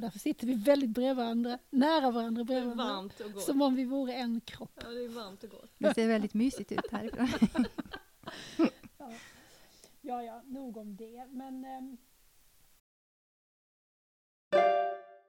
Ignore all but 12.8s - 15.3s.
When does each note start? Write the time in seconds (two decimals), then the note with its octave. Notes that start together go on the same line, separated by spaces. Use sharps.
14.52 D5
14.55 G4
14.57 F5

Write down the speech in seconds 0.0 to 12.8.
därför sitter vi väldigt bredvid varandra, nära varandra, Det bredvid är varandra. varmt och gott. Som om vi vore en kropp. Ja, det är varmt och gott. Det ser väldigt mysigt ut härifrån. Ja, ja, ja nog om det. Men ehm,